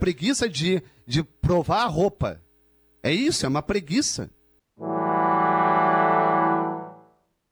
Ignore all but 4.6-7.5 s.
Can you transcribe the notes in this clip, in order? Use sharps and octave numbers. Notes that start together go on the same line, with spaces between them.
A2 E3 F#3 G3 A3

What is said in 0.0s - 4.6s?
preguiça de, de provar a roupa. É isso, é uma preguiça.